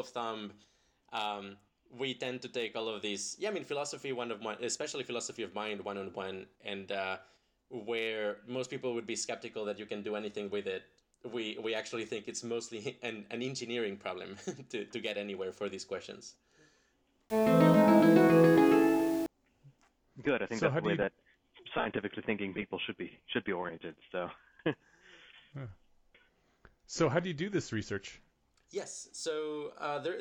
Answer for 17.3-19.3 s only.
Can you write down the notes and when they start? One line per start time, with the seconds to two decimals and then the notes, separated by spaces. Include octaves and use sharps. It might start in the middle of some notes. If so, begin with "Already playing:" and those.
Already playing: A3
17.46 E3 C4
17.60 D#4
17.74 G#3 D#4
17.88 E4
18.02 E3 E4
18.16 F#4
18.29 E3 G#4
18.44 G#4
18.57 C#4 G#4
18.71 A4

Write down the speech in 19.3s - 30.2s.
Good. I think so that's the way you... that scientifically thinking people should be should be oriented. So. So how do you do this research? Yes. So uh, there,